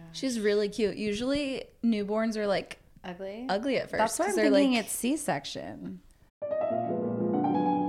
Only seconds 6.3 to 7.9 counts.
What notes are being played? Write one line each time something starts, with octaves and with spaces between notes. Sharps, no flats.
D5
D#5
E5
A#2 F5
F3 G#3 B3
A#2
F3 G#3 B3
D3 F#5
G5
F#3 B3 G#5
D3 G#5